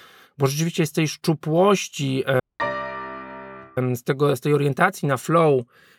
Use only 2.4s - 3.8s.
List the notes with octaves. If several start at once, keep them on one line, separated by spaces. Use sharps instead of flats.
C2 D5 A#5 D6 A#6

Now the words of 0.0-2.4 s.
bo rzeczywiście z tej szczupłości,